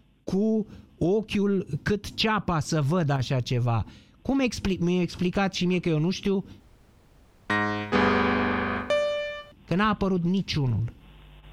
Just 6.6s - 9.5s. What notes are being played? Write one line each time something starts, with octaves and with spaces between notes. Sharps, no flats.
G#2 A#6
G1 D2 G3 B3 G#4
D5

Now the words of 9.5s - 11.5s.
că n-a apărut niciunul.